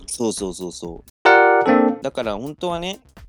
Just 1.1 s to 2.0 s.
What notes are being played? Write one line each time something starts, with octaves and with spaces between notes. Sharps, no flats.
F4 G4 A#4 D5 F#5
A#3 C4 D4 A4